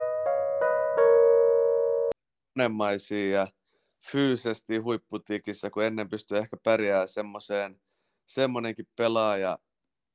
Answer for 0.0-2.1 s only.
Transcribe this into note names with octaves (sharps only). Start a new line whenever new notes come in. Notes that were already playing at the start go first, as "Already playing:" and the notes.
Already playing: B4 D#5
C#5 F5
B4 D#5
A#4 C#5